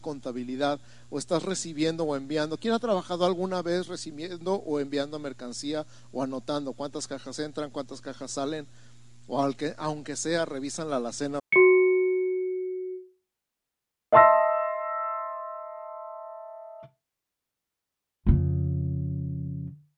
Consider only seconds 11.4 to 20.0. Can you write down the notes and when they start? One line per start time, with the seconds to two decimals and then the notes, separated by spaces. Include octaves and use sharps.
11.52 F#4 C#7
14.12 D#5 E5 A5 C6 E6 A#6
18.27 F2 C#3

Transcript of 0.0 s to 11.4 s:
contabilidad o estás recibiendo o enviando. ¿Quién ha trabajado alguna vez recibiendo o enviando mercancía o anotando cuántas cajas entran, cuántas cajas salen? O aunque, sea, revisan la alacena